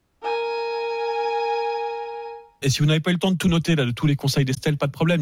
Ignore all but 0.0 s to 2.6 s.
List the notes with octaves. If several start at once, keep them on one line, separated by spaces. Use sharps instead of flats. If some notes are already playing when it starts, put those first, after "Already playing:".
A#4 G#5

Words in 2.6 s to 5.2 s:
Et si vous n'avez pas eu le temps de tout noter là de tous les conseils d'Estelle, pas de problème.